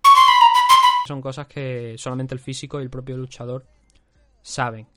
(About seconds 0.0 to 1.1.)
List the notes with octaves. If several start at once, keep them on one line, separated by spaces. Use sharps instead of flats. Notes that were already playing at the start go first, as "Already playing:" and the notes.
C#6
C6
B5
A#5
B5
C6
B5